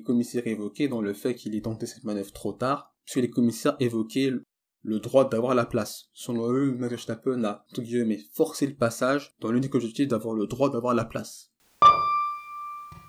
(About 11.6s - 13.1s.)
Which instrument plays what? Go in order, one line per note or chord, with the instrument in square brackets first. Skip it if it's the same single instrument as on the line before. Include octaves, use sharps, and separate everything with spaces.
[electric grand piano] D6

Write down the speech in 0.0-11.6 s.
commissaires évoquaient dans le fait qu'il ait tenté cette manœuvre trop tard, puisque les commissaires évoquaient le droit d'avoir la place. Selon eux, Max Verstappen a, tout guillemets, forcé le passage dans l'unique objectif d'avoir le droit d'avoir la place.